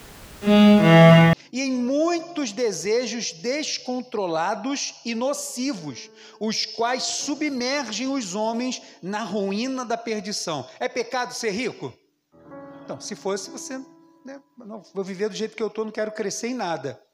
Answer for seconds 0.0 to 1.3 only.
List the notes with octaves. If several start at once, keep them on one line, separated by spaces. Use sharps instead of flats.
G#3
E3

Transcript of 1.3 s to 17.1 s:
e em muitos desejos descontrolados e nocivos, os quais submergem os homens na ruína da perdição. É pecado ser rico? Então, se fosse, você. Né, não, vou viver do jeito que eu estou, não quero crescer em nada.